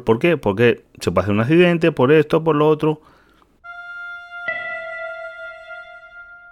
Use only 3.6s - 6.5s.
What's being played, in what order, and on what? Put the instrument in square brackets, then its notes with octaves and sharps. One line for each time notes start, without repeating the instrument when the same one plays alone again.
[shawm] F5
[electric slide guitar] E5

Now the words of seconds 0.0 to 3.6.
¿Por qué? Porque se puede hacer un accidente, por esto, por lo otro.